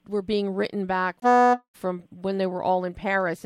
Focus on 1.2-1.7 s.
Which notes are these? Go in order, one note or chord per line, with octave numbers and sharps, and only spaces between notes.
B3